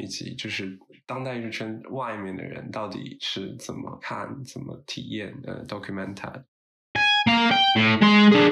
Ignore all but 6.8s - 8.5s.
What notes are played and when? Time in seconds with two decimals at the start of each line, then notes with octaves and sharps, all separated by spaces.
6.96 G#5
7.27 A#3 F5
7.51 G5
7.76 A2
8.02 G#3 C6
8.32 D4 G#4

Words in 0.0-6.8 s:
以及就是当代艺术圈外面的人到底是怎么看、怎么体验的 documentary？